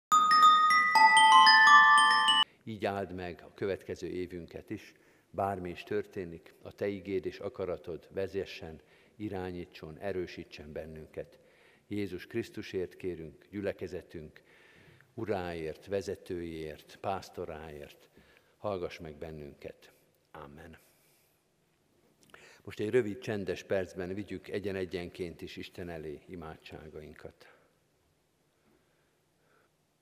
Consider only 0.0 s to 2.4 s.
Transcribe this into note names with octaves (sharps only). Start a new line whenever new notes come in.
D#6
A#6
D#6
B6
A5
G7
C6
A6
D6
G7
A#6
F#7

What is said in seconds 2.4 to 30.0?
Így áld meg a következő évünket is, bármi is történik, a Te igéd és akaratod vezessen, irányítson, erősítsen bennünket. Jézus Krisztusért kérünk, gyülekezetünk, uráért, vezetőjért, pásztoráért, hallgass meg bennünket. Amen. Most egy rövid, csendes percben vigyük egyen-egyenként is Isten elé imádságainkat.